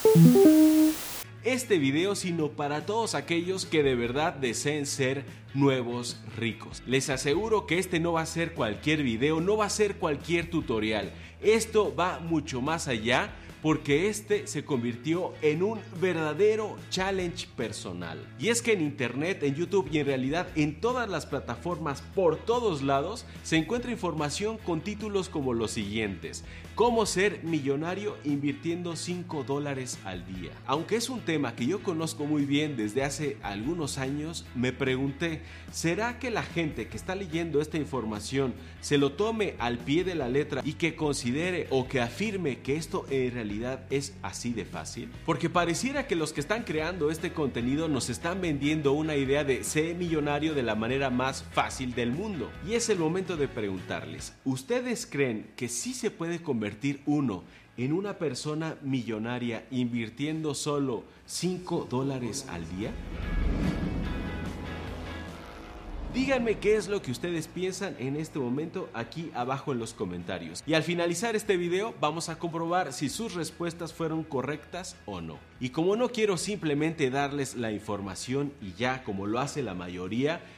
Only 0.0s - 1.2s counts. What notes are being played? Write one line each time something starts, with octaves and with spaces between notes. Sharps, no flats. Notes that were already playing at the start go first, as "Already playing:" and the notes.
A4
E3
B3
G4
D#4